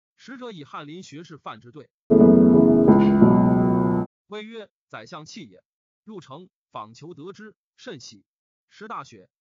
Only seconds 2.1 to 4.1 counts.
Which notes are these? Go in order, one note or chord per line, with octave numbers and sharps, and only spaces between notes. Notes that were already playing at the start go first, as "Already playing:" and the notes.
Already playing: F#2 C#3 E3 A3 B3
F#2 B3
C#3 E3
C#2
B2 F#3